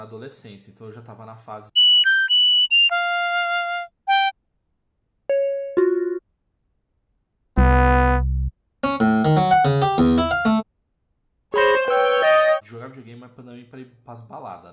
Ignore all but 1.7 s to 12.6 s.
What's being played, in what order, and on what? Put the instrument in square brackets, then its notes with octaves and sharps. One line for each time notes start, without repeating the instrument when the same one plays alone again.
[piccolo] F#7
G6
F#7
F7
F5
G5
[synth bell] C#5
F4 F#4
[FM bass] C2 [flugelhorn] B3
[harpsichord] C#4
A2
D#3
F#3
F#5
C#3
G4
E2
E4
F5
A3
[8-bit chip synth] G#4 B5 A#6 [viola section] C5 C#5
[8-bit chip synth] B4 E6 [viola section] C#5 G5
[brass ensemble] D#5 [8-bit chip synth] A6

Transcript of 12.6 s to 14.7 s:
de jogar videogame, mas pra ir pras baladas,